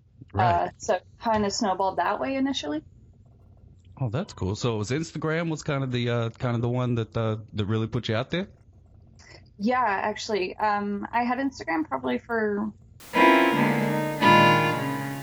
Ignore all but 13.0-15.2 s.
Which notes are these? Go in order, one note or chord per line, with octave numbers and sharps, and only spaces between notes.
C4 C#4 E4 F4 A#4 B4
D3 G#3 A#3 B3
D#4
A#2 D#3 G#3 D4 F4 B5
C#3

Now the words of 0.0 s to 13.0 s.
Right. Uh, so kind of snowballed that way initially. Oh, that's cool. So it was Instagram was kind of the uh, kind of the one that uh, that really put you out there. Yeah, actually, um, I had Instagram probably for